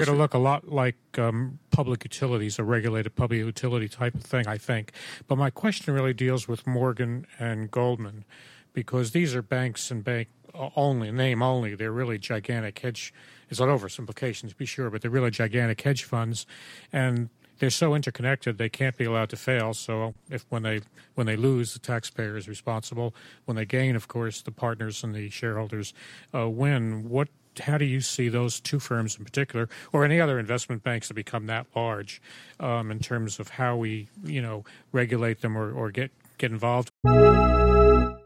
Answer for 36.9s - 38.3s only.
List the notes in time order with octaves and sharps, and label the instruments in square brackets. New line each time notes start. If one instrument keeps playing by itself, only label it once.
[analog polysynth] B1 G#4 E5 E6